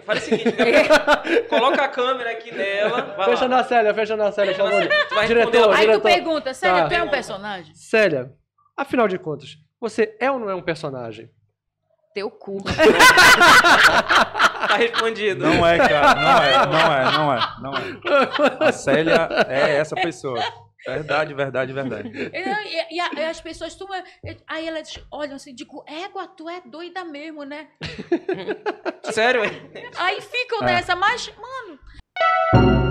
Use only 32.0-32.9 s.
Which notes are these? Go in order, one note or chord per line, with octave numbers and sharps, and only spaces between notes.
E5 F#5
B1 A2 C3 F#3 F6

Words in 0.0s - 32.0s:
Faz o seguinte, Gabriel. Coloca a câmera aqui nela. Fecha lá. na Célia, fecha na Célia, chamou. Célia. Tu vai Diretor, Aí tu diretor. pergunta, sério, Tá. tu é um personagem? Célia, afinal de contas, você é ou não é um personagem? Teu cu. Tá respondido. Não é, cara. Não é, não é, não é, não é. A Célia é essa pessoa. Verdade, verdade, verdade. E, e- e e as pessoas tu, aí elas olham assim, digo, égua, tu é doida mesmo, né? Sério, hein? Aí ficam É. nessa, mas, mano,